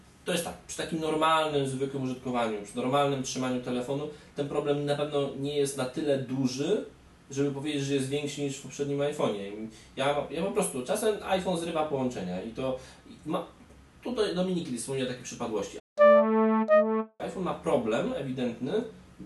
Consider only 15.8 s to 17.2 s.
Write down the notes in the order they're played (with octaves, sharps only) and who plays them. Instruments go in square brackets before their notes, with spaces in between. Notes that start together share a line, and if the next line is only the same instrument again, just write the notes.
[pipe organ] A3 [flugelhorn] D5
[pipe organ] A3 [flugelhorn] D#5